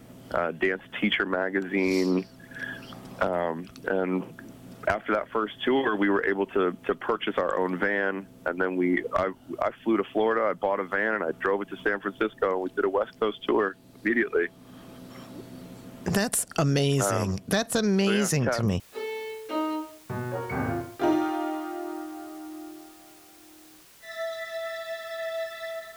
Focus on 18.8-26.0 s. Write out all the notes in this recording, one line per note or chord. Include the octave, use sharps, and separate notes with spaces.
A4
D#4
B2
F#4 A#4 C#5
D#1 G#1 D#2 B2 C#7
F4
D#4 F4 G4
E5 A6 B6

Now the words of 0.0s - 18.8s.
uh, Dance Teacher magazine, um, and after that first tour, we were able to to purchase our own van, and then we I I flew to Florida. I bought a van and I drove it to San Francisco, and we did a West Coast tour immediately. That's amazing. Um, That's So, yeah, amazing tap, to me.